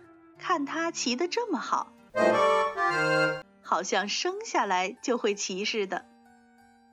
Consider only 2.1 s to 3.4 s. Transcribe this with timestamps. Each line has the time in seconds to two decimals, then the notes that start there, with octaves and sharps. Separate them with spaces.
2.16 G2 A#2 E3 A3 C5 D#5
2.33 G3 A4 D5 C#6
2.76 F4 G4
2.90 D#3 C5 F6